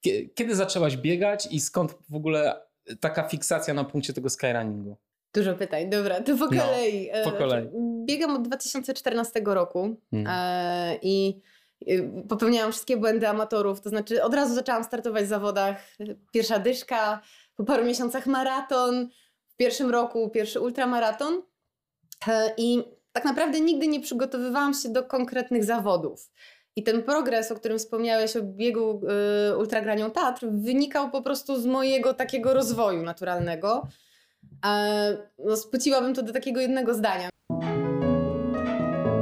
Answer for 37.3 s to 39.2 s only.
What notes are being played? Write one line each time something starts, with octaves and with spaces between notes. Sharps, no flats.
E3
G#4
C#3
B4
E2 C#5
A3
B3 D#5
E5
E3 D#5
C#5
A2 C#5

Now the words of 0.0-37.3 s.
kiedy zaczęłaś biegać i skąd w ogóle taka fiksacja na punkcie tego skyrunningu? Dużo pytań, dobra, to po kolei. No, po kolei. Biegam od 2014 roku hmm. i popełniałam wszystkie błędy amatorów, to znaczy od razu zaczęłam startować w zawodach. Pierwsza dyszka, po paru miesiącach maraton, w pierwszym roku pierwszy ultramaraton e, i tak naprawdę nigdy nie przygotowywałam się do konkretnych zawodów. I ten progres, o którym wspomniałeś, o biegu y, ultragranią Tatr, wynikał po prostu z mojego takiego rozwoju naturalnego. E, no, spociłabym to do takiego jednego zdania.